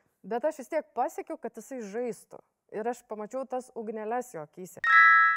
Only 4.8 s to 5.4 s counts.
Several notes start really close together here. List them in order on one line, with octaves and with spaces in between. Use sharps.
A#6 E6 G#6 B6